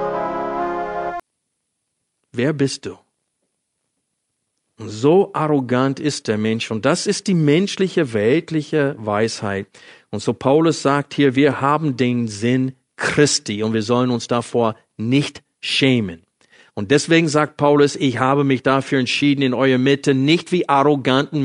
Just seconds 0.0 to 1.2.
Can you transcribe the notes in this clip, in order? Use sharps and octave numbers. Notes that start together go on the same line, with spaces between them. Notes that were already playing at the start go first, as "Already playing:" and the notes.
Already playing: C#3 F3 G#3
E4
F4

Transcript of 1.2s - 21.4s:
Wer bist du? So arrogant ist der Mensch und das ist die menschliche, weltliche Weisheit. Und so Paulus sagt hier, wir haben den Sinn Christi und wir sollen uns davor nicht schämen. Und deswegen sagt Paulus, ich habe mich dafür entschieden, in eurer Mitte nicht wie arroganten